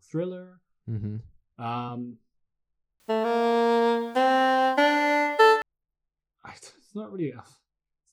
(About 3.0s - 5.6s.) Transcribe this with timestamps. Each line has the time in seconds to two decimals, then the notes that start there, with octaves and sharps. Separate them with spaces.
3.09 A3
3.24 A#3
4.16 C4
4.78 D4
5.39 A4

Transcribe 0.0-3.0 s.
thriller. Mm-hmm. Um,